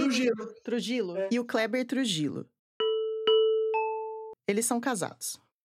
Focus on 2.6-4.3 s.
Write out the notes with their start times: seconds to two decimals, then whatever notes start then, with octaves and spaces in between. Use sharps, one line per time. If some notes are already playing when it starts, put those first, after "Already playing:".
2.80 A4
3.27 A4
3.74 A5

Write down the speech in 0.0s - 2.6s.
Trujillo. Trujillo. É. E o Kleber Trujillo.